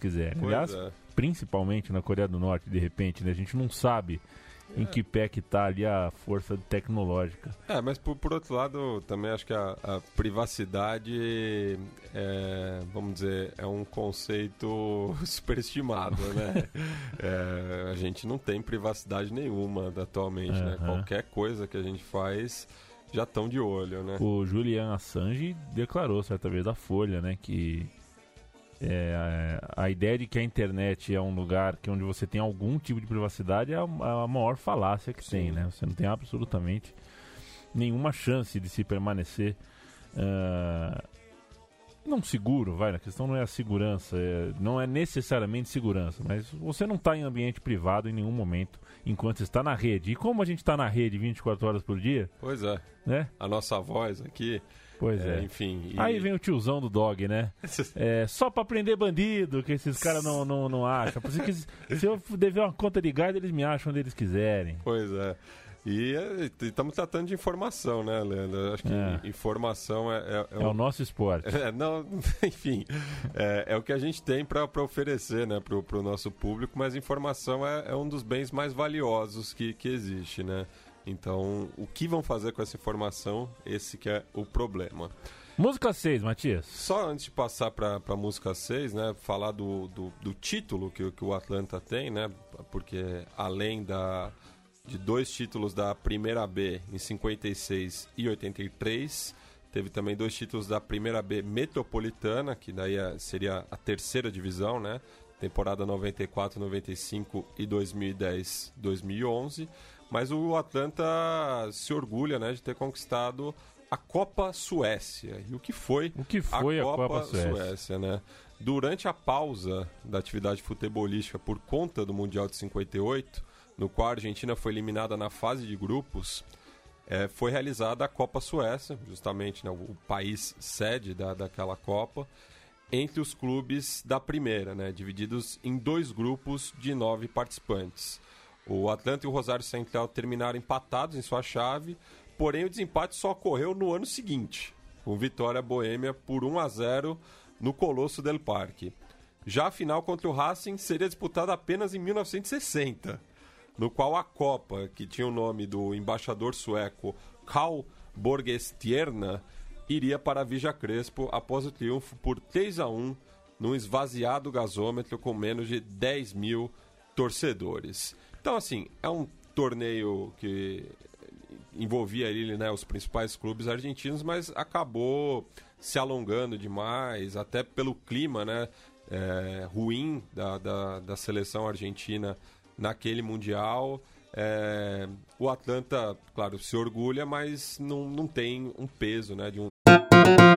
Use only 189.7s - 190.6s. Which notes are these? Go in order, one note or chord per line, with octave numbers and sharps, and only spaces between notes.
F3
F3
F#3
F3